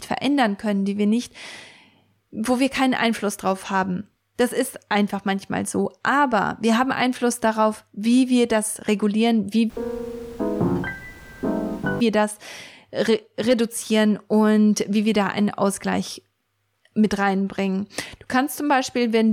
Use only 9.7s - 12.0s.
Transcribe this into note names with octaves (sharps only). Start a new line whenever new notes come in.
A#3 B3
G#3 B3 D#4 E4 G#4
F2 A#2 C#3 F#3
G6 B6
F#3 G#3 A3 C4 D#4
G1 G3 B4 F#6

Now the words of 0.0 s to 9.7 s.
verändern können, die wir nicht, wo wir keinen Einfluss drauf haben. Das ist einfach manchmal so. Aber wir haben Einfluss darauf, wie wir das regulieren, wie